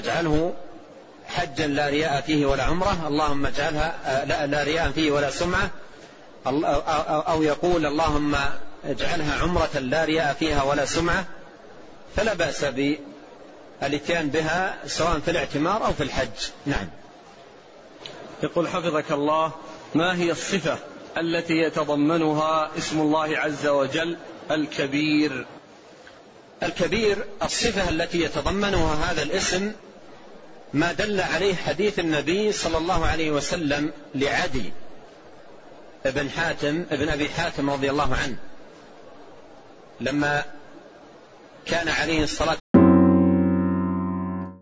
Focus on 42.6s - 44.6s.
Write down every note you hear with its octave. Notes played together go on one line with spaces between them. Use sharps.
F#2 C4 E4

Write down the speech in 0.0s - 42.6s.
اجعله حجا لا رياء فيه ولا عمرة اللهم اجعلها آه، لا, لا رياء فيه ولا سمعة. أو يقول اللهم اجعلها عمرة لا رياء فيها ولا سمعة فلا بأس بالاتيان بها سواء في الاعتمار أو في الحج. نعم. يقول حفظك الله ما هي الصفة التي يتضمنها اسم الله عز وجل؟ الكبير. الكبير الصفة التي يتضمنها هذا الاسم ما دل عليه حديث النبي صلى الله عليه وسلم لعدي ابن حاتم ابن أبي حاتم رضي الله عنه. لما كان عليه الصلاة